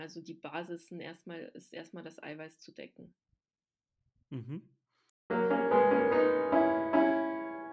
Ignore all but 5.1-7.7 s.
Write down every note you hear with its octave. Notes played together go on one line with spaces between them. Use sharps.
F#3 A#3
A#3 C#4
G#3 B3
A#3 C#4
B3 D#4
C#4 E4
C#4 E4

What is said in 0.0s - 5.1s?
Also die Basis erstmal, ist erstmal das Eiweiß zu decken. Mhm.